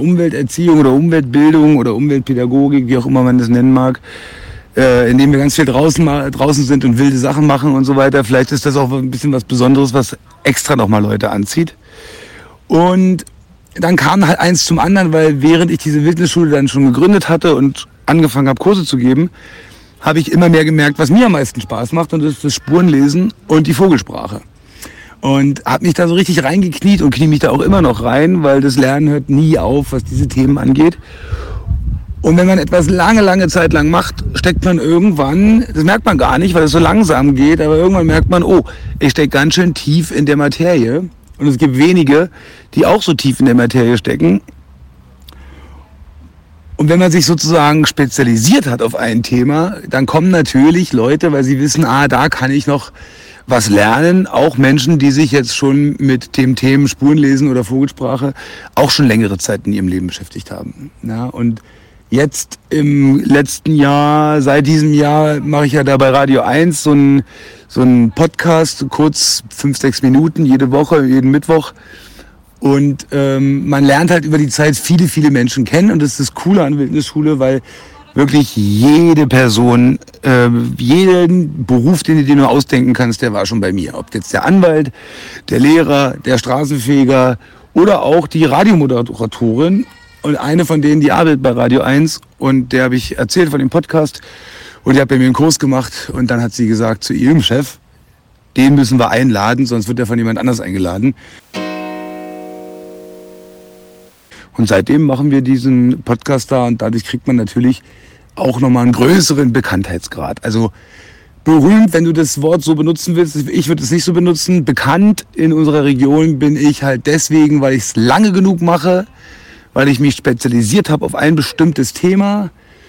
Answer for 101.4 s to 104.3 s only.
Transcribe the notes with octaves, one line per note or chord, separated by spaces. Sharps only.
F#3 A#3 D#4 F#4 A#4 C5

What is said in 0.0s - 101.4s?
Umwelterziehung oder Umweltbildung oder Umweltpädagogik, wie auch immer man das nennen mag, äh, indem wir ganz viel draußen, draußen sind und wilde Sachen machen und so weiter. Vielleicht ist das auch ein bisschen was Besonderes, was extra nochmal Leute anzieht. Und dann kam halt eins zum anderen, weil während ich diese Wildnisschule dann schon gegründet hatte und angefangen habe, Kurse zu geben, habe ich immer mehr gemerkt, was mir am meisten Spaß macht und das ist das Spurenlesen und die Vogelsprache. Und habe mich da so richtig reingekniet und knie mich da auch immer noch rein, weil das Lernen hört nie auf, was diese Themen angeht. Und wenn man etwas lange, lange Zeit lang macht, steckt man irgendwann, das merkt man gar nicht, weil es so langsam geht, aber irgendwann merkt man, oh, ich stecke ganz schön tief in der Materie. Und es gibt wenige, die auch so tief in der Materie stecken. Und wenn man sich sozusagen spezialisiert hat auf ein Thema, dann kommen natürlich Leute, weil sie wissen, ah, da kann ich noch was lernen. Auch Menschen, die sich jetzt schon mit dem Themen Spurenlesen oder Vogelsprache auch schon längere Zeit in ihrem Leben beschäftigt haben. Ja, und jetzt im letzten Jahr, seit diesem Jahr, mache ich ja da bei Radio 1 so einen so Podcast, kurz fünf, sechs Minuten jede Woche, jeden Mittwoch und ähm, man lernt halt über die Zeit viele, viele Menschen kennen und das ist das Coole an Wildnisschule, weil wirklich jede Person, äh, jeden Beruf, den du dir nur ausdenken kannst, der war schon bei mir. Ob jetzt der Anwalt, der Lehrer, der Straßenfeger oder auch die Radiomoderatorin und eine von denen, die arbeitet bei Radio 1 und der habe ich erzählt von dem Podcast und die hat bei mir einen Kurs gemacht und dann hat sie gesagt zu ihrem Chef, den müssen wir einladen, sonst wird er von jemand anders eingeladen.